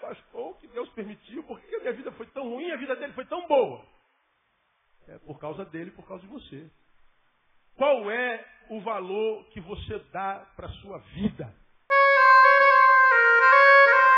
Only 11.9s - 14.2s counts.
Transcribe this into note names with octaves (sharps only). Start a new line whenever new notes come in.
C#5
C5
C#5
C#5
C5
A#4
C5
C#5
A#4
C5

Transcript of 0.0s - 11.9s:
pastor, que Deus permitiu? Por que a minha vida foi tão ruim, a vida dele foi tão boa? É por causa dele, por causa de você. Qual é o valor que você dá para a sua vida?